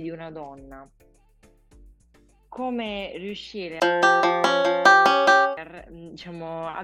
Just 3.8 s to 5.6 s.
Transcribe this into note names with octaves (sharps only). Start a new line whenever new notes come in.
F3
G4
F3
C#4
F3
G4
C#4
G4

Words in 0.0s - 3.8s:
di una donna come riuscire